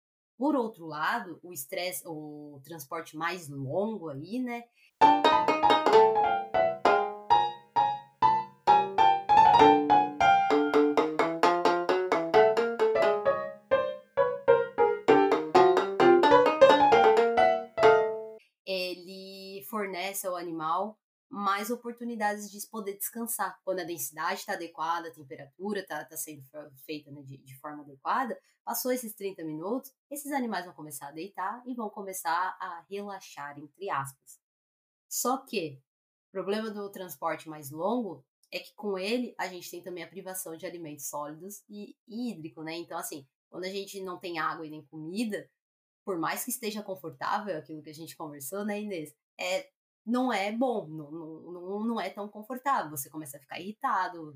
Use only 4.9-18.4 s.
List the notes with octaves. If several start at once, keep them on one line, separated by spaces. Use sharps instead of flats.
D4 G5 A5
D#4
A5 B5
D#4
G#5 A#5
D#4
G#3
A3 G5 A5
G#5
F5 G5
E5 F#5
G#3 F5 G5
G#5 A#5
G#5 A#5
A5 B5
G3 G#5 A#5
G5 A5
G#5
A5
F#5 G#5
A#5
D3 G5 A5
F#5 G#5
F5 G5
D3
D3
D#3
E3
F3
F3
F#3
E3
A3 E5 F#5
A#3
A3
D5 E5
G#3
C#5 D#5
C5 D5
B4 C#5
A#4 C5
G#4 A#4
D3 G4 A4
D#3
F3 F#4
G3
C4 F4 G4
D4
B4 C#5
D#4
C5 D5
D4
G#5
A#3 F5 G5
A3
A#3
E5 F#5
E5
A3 D#5 F5